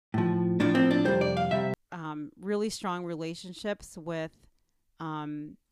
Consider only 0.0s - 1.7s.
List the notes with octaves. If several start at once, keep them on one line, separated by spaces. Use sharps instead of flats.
A2 F3
A2 F3 D4
C4
D4
F2 C3 G3 C5
D5
F5
C3 G3 E5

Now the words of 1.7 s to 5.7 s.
um, really strong relationships with um,